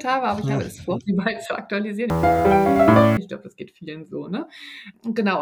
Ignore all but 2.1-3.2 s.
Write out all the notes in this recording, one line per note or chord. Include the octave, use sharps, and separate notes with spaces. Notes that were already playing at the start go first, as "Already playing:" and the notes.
Already playing: E2
E3 F5
F5
G3
G5
C#4 F5
F5
E5
A2
D5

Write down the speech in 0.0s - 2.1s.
habe, aber ich habe es vor, sie bald zu aktualisieren.